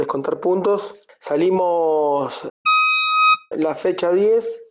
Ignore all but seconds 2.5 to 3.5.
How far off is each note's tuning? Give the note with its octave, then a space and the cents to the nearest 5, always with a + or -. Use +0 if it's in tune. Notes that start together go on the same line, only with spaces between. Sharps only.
D#6 +25